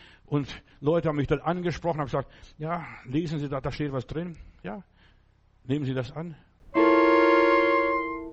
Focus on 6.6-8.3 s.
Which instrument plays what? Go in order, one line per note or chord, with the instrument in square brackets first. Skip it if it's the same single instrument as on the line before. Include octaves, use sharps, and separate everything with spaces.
[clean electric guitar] E4 A4 [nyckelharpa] F4 A#4 [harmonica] C#5 [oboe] C6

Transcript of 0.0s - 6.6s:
und Leute haben mich dann angesprochen, haben gesagt, ja, lesen Sie da, da steht was drin. Ja, nehmen Sie das an.